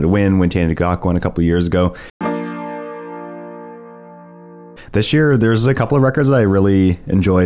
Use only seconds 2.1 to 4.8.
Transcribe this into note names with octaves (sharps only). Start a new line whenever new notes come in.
F3 A#3 D4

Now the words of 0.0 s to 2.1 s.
to win. When Tanya Tagaq won a couple years ago.